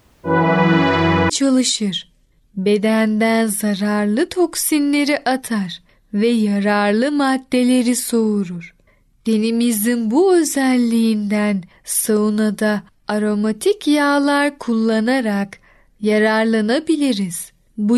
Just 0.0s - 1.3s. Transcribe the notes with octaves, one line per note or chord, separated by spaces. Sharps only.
F#2 E3 B4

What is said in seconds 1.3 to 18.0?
çalışır. Bedenden zararlı toksinleri atar ve yararlı maddeleri soğurur. Denimizin bu özelliğinden saunada aromatik yağlar kullanarak yararlanabiliriz. Bu